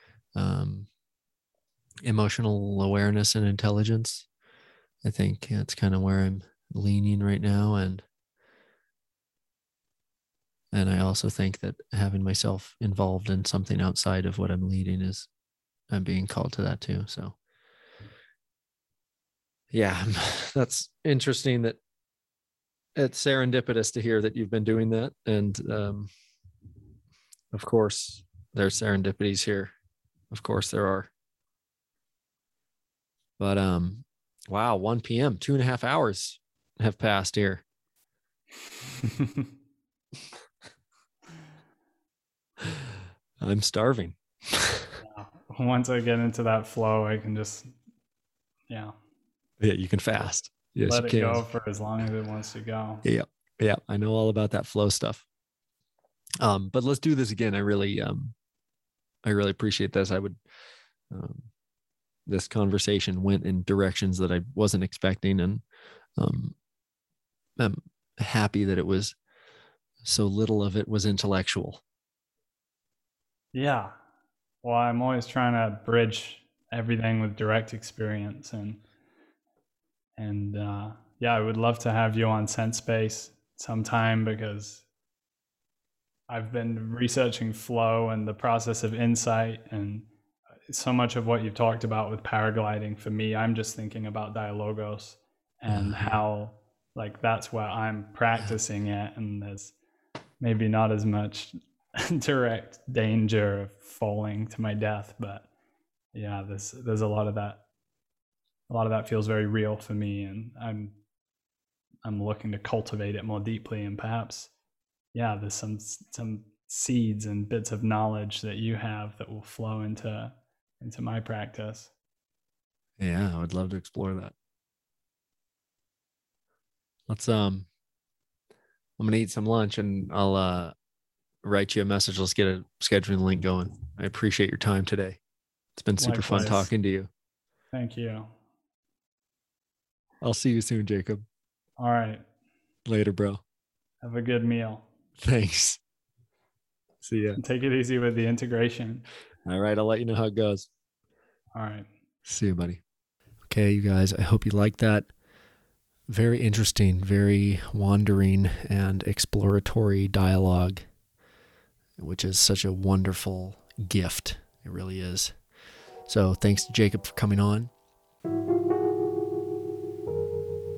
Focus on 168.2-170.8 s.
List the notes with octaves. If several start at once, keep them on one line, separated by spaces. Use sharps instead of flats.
G#2 E3 E4 F#4
F4 G4
F#4 G#4
F#2 D#3 G#4 A#4